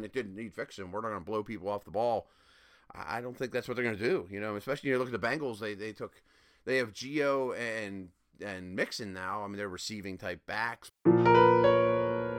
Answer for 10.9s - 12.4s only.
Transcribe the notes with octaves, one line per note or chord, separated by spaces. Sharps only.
A#2 F3
A#4
B4
C#5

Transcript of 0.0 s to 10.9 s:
It didn't need fixing. We're not going to blow people off the ball." I don't think that's what they're going to do. You know, especially you look at the Bengals. They they took they have Gio and and Mixon now. I mean, they're receiving type backs.